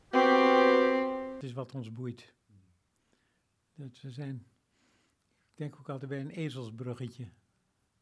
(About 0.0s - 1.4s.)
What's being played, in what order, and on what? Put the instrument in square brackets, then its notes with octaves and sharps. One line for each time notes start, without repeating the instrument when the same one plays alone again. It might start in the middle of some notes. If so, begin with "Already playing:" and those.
[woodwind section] B3 F#4 G4 [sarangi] C4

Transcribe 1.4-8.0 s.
is wat ons boeit. Dat we zijn, ik denk ook altijd bij een ezelsbruggetje.